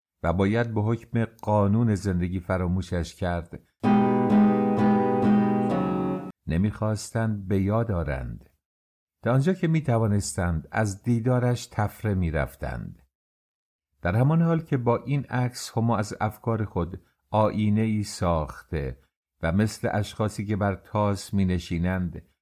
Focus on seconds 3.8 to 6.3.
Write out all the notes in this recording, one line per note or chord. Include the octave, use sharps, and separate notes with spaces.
B2 G#3 B3 D#4 G4
B2 G#3 B3 D#4 G4
B2 G#3 B3 D#4 G4
B2 G#3 B3 D#4 G4
D#2 C#3 F#3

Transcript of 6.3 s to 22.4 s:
نمی‌خواستند به یاد آرند. تا آنجا که می توانستند از دیدارش تفره می رفتند. در همان حال که با این عکس هما از افکار خود آینه ای ساخته و مثل اشخاصی که بر تاس می نشینند